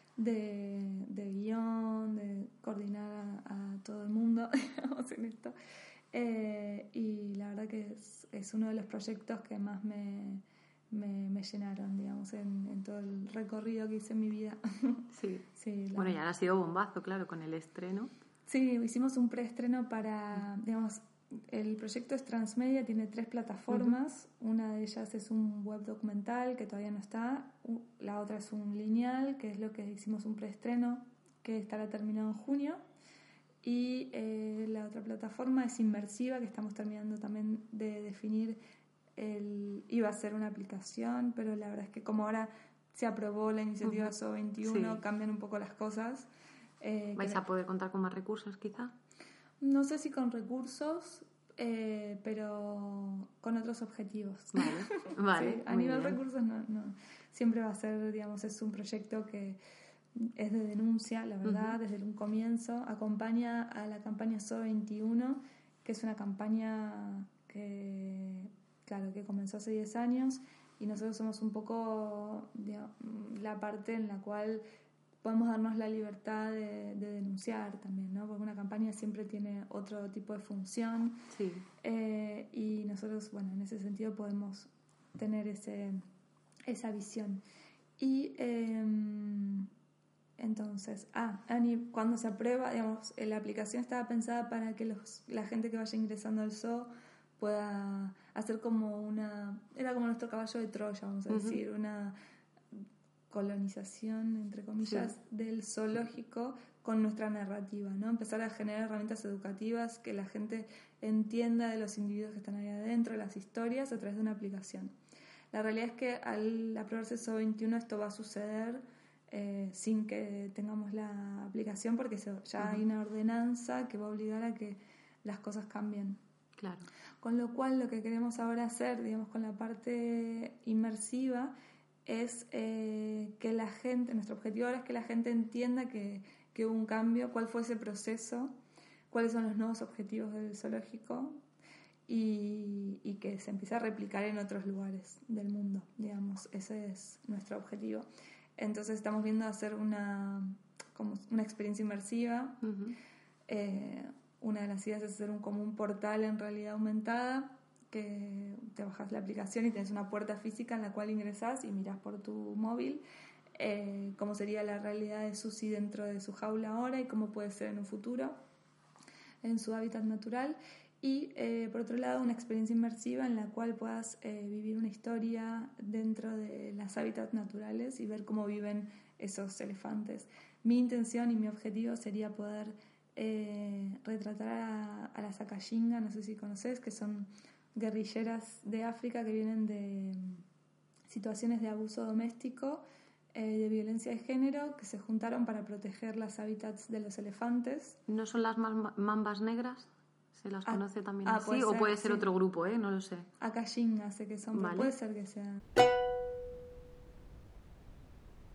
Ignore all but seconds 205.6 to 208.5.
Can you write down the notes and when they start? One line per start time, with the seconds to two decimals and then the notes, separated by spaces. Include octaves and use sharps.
205.78 B4 F#5